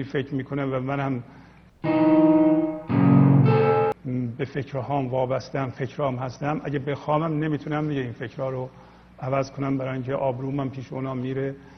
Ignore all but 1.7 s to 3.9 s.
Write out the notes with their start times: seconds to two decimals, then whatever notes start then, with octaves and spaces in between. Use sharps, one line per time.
1.84 E3 D#4
2.89 A#2 C#3 F#3 A#3
3.46 A4 C5 G#5